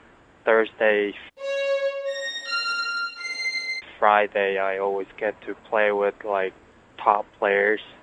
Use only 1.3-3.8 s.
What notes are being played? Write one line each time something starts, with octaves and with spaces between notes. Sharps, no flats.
C#5
A#6
F6
C7